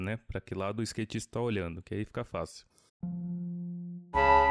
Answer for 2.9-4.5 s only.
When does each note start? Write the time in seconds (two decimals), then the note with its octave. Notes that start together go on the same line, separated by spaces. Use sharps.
3.03 F3
4.14 C#2 C#3 A5 B5